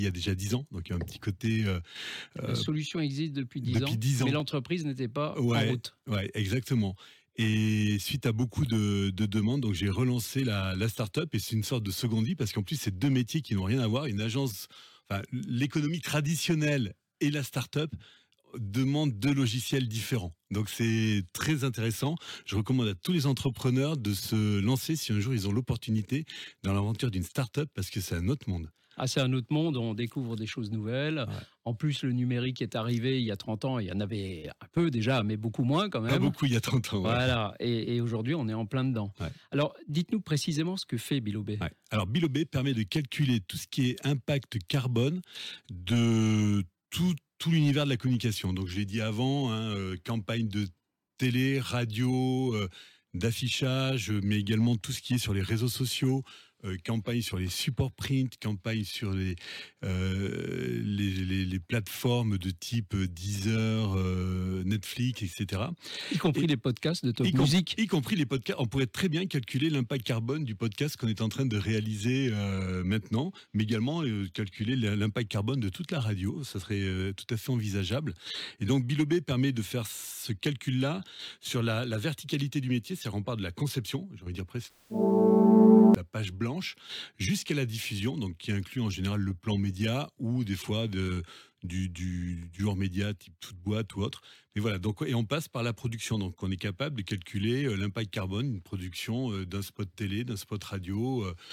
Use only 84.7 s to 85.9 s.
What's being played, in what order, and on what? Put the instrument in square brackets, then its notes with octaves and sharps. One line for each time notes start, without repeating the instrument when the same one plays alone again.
[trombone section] A2 G3 A3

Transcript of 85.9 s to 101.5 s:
la page blanche, jusqu'à la diffusion, donc qui inclut en général le plan média ou des fois de, du, du, du hors média type toute boîte ou autre. Mais voilà, donc et on passe par la production, donc on est capable de calculer euh, l'impact carbone d'une production euh, d'un spot télé, d'un spot radio,